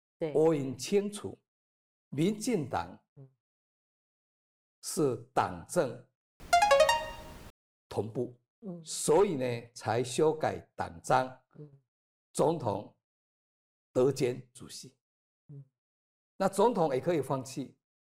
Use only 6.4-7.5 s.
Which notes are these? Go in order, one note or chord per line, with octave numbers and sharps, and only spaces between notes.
F5
G#5
C#5
D#5
A#5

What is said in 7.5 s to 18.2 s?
同步，嗯，所以呢才修改党章，嗯，总统。得兼主席，嗯，那总统也可以放弃